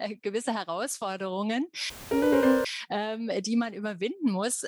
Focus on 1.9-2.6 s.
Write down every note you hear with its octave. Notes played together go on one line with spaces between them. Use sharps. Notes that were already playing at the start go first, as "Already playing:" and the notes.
C#4 A#4
D4 B4
C#4 A#4 C5
C4 C5 D5